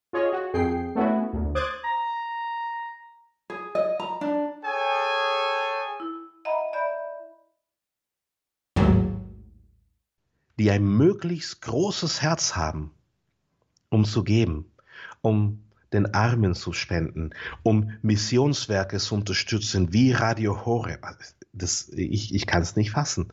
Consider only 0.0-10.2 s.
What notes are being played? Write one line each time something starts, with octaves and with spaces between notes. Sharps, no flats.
F4 G#4 C#5 D#5
F#4
F2 G#4 G5 C7
A3 B3 C#4 E4 F#4
D2
C5 D6 D#6 F#6 G#6 A6
A#5
G#4
D#5
A#5
D4
G#4 A4 C#5 G5 G#5
E4
D#5 E5 F#5 A#5 B5
D5 E5 B5 G6
A1 D#2 G#2 F#3